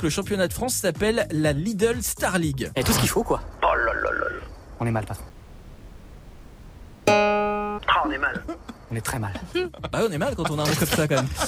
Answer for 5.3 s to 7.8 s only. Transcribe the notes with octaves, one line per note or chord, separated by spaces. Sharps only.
G#3